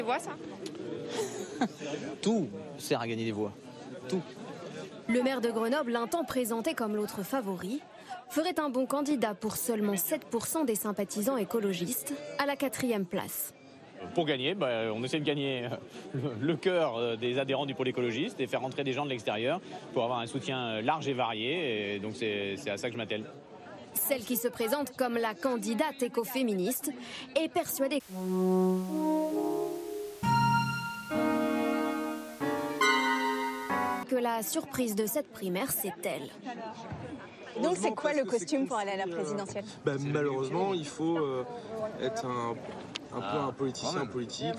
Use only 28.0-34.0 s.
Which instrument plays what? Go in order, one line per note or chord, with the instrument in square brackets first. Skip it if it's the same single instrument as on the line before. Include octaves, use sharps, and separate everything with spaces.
[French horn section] F#3
D#4
D#3 F4 G4 G#4
[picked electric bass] C3 F3 G#3 [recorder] A#5 [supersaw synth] F6
[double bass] A#3 C#4 [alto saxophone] D#4
[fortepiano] D3 C#4 [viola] A#4 D5
[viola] C4 A#5 [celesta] G#4 D#6 C7 [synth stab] C6 F#6 B6
[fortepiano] G3 B3 C#4 [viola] F#5 [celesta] C#6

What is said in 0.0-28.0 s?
voix, ça? Tout sert à gagner des voix. Tout. Le maire de Grenoble, un temps présenté comme l'autre favori, ferait un bon candidat pour seulement 7% des sympathisants écologistes, à la quatrième place. Pour gagner, bah, on essaie de gagner euh, le, cœur euh, des adhérents du pôle écologiste et faire rentrer des gens de l'extérieur pour avoir un soutien large et varié. Et donc c'est à ça que je m'attelle. Celle qui se présente comme la candidate écoféministe est persuadée